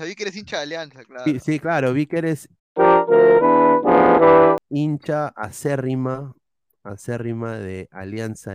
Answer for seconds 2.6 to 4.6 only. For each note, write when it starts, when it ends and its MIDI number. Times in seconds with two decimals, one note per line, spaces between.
2.78 2.98 53
2.78 2.98 62
2.78 2.98 67
2.78 2.98 70
3.09 3.37 38
3.09 3.37 53
3.09 3.37 70
3.40 3.75 40
3.40 3.75 52
3.40 3.75 62
3.40 3.75 71
3.84 4.17 33
3.84 4.17 53
3.84 4.17 59
3.84 4.17 62
3.84 4.17 68
4.19 4.52 52
4.19 4.52 62
4.19 4.52 67
4.19 4.52 71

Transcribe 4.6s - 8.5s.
hincha acérrima, acérrima de Alianza